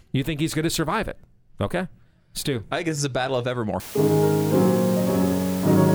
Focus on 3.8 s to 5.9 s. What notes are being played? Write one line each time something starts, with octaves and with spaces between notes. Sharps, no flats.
G#2 D#3 G#3 G#4
A#4
A#2 F#3 C5
D#5
F#2 C#3 F#3 C#5
G#2 D#3 F#3 D#5
C#5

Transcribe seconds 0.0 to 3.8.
you think he's going to survive it? Okay. Stu. I think this is a battle of Evermore.